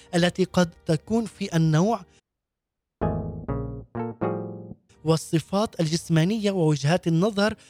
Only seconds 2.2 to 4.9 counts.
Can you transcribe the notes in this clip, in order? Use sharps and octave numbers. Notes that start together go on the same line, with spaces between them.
G#1 E2 A3 D#5 G#5
A#1 C#3
A#2 A#3 A4
A2 F3 G3 F#4 G#4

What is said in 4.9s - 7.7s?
والصفات الجسمانية ووجهات النظر